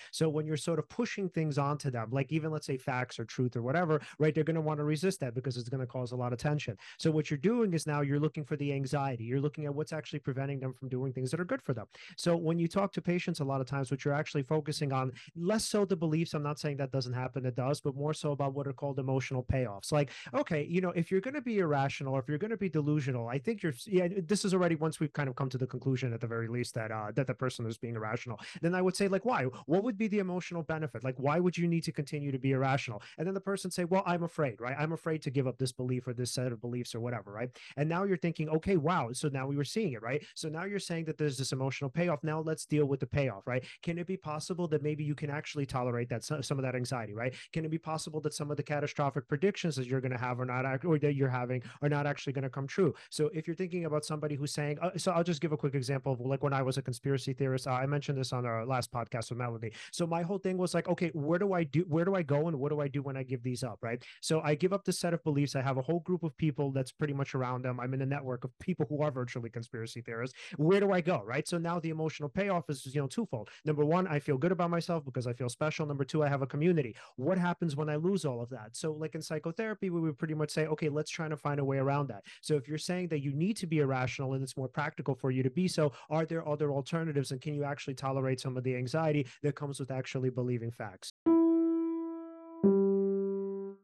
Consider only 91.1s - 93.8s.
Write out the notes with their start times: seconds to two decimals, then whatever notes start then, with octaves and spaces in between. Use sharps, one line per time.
91.26 E4
92.63 G3